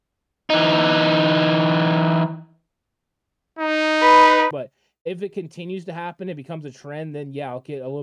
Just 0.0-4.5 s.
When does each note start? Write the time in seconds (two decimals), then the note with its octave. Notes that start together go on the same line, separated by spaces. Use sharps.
0.50 E3 D#4
3.59 D#4
4.01 B4